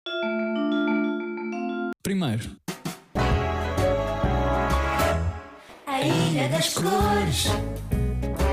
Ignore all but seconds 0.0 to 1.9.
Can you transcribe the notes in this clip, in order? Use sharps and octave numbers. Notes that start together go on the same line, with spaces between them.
F4 E5
A3
A3
D4
F4
A3
F4
A3
A3
C4 F5
F4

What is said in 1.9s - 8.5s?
Primeiro, A Ilha das Cores